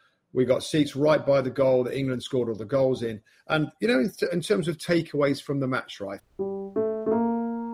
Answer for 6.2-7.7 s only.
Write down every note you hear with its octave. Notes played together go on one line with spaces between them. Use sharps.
G3
A3
A3
A#3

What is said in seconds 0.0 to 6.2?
we got seats right by the goal that England scored all the goals in. And you know, in, in terms of takeaways from the match, right?